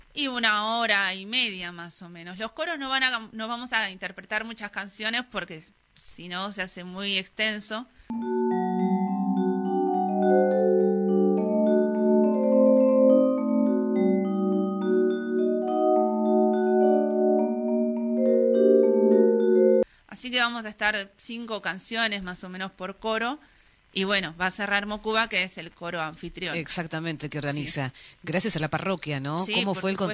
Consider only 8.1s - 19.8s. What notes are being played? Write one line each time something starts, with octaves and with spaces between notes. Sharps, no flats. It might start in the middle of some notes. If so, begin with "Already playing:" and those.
Already playing: A#3 A5
F#4
F#3
G3
C4
F#4
D4 G5
F#5
G3
D#5
F#4
C5
F#4 A4
G3
D4
A3 D#5
F#4
A3
C4 D5
C5
D5
C4
D5
C4 C5
D5
D#4 D5
A3
F#4
G3
D#4
D#4
A#3 F#4
F#4
F#4 D#5
F#5
D#4 D#5
A3
F#4
F#4 F#5
D#5
D4 D5
D#5
F#4
A#3
A#3
A#3
C5
F#4 A#4
D4 G4
A3
F#4 A#4
F#4
C5